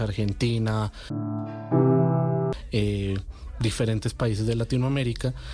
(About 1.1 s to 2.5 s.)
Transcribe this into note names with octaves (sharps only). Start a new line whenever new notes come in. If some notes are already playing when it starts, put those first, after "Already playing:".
Already playing: A2 D3
C3 E3